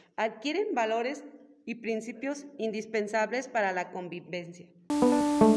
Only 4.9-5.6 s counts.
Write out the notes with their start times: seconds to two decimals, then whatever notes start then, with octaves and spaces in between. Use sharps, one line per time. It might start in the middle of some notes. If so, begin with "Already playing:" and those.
Already playing: D4
5.02 B3
5.12 D4
5.41 G#3 A3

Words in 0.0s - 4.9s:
Adquieren valores y principios indispensables para la convivencia.